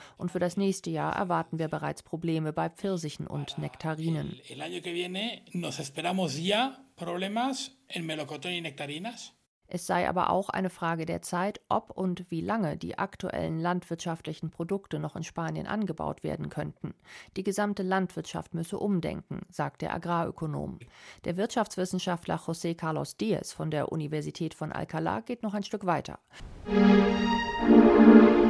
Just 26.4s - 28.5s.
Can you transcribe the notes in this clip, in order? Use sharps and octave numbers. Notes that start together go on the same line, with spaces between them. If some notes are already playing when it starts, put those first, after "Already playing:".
G3 A#3 G#4
A#5
A3 A#3 D4 F4 G#4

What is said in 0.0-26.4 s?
Und für das nächste Jahr erwarten wir bereits Probleme bei Pfirsichen und Nektarinen. problemas en melocotón y nectarinas. Es sei aber auch eine Frage der Zeit, ob und wie lange die aktuellen landwirtschaftlichen Produkte noch in Spanien angebaut werden könnten. Die gesamte Landwirtschaft müsse umdenken, sagt der Agrarökonom. Der Wirtschaftswissenschaftler José Carlos Díez von der Universität von Alcalá geht noch ein Stück weiter.